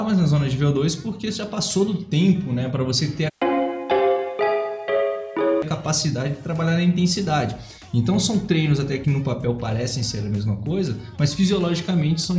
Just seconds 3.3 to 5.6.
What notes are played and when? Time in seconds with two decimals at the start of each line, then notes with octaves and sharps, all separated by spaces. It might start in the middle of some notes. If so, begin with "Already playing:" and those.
3.42 C#4 F4 C5 F5 G#5
3.90 G4 C5 F5 G#5
4.39 G#4 E5 G#5
4.88 G#4 C#5 E5
5.37 E4 G#4 C#5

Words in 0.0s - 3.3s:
mais na zona de VO2 porque já passou do tempo, né, para você ter a